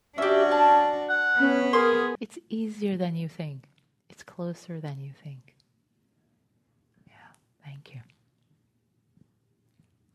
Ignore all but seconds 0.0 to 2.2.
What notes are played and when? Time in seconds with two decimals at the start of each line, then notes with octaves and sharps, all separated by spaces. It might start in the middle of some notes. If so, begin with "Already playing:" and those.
0.18 C#4 D4 F#4 G4 E5
0.51 A5
1.09 F#5
1.40 B3 C#4
1.73 G#4 A#4 C6 D#6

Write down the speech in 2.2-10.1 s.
it's easier than you think It's closer than you think. Yeah, thank you.